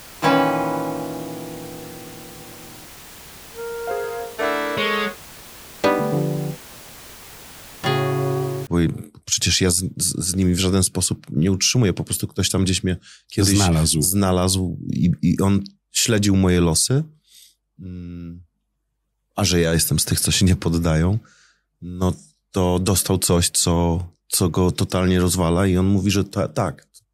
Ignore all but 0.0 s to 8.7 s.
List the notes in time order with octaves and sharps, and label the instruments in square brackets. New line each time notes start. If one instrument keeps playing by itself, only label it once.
[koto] A#2 D#3 E3 C#4 B4
[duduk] A#4
[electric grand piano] G#4 C5 F5
[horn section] A3 D4 E4 [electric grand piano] A#4 F#5
[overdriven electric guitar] G#3 [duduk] A4 [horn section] C#5
[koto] G3 B3 [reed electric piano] D4 D#4 G4
[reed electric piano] D3 A3
D3 F3 G4
[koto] A2 G#4 [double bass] C#3 [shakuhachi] F#4